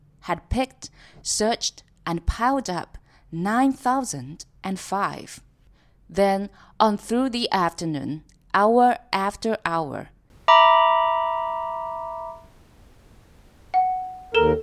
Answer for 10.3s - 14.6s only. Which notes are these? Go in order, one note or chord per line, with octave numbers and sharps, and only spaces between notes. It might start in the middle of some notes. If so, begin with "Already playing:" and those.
E5 A#5 B5 D6
F#5
D#2 A4 A#4 E7 G7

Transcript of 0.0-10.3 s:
had picked, searched, and piled up nine thousand and five. Then on through the afternoon, hour after hour,